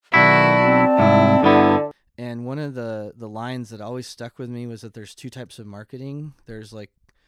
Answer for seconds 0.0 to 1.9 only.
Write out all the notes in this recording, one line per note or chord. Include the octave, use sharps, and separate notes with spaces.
B1 D#3 E4 F#4 D5 A5
C4
C2 G#2 E4
G2 D3 B3 E4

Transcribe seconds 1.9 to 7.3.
And one of the the lines that always stuck with me was that there's two types of marketing. There's like